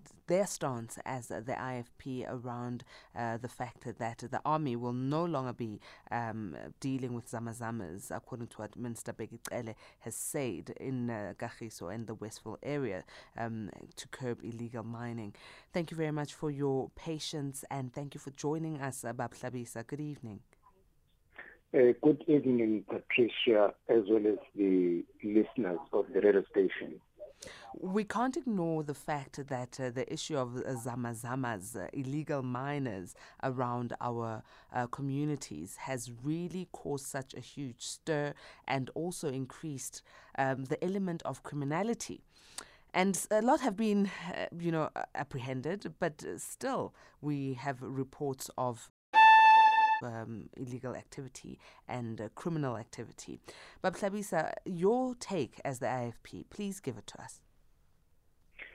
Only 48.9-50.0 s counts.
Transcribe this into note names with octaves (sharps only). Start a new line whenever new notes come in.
A5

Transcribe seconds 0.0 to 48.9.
their stance as the IFP around uh, the fact that the army will no longer be um, dealing with zamazamas, according to what Minister Bheki has said in uh, Kagiso and the Westville area um, to curb illegal mining. Thank you very much for your patience and thank you for joining us, uh, Bab Hlabisa. Good evening. Uh, good evening, Patricia, as well as the listeners of the radio station. We can't ignore the fact that uh, the issue of uh, zamazamas, uh, illegal miners around our uh, communities, has really caused such a huge stir and also increased um, the element of criminality. And a lot have been, uh, you know, apprehended, but still we have reports of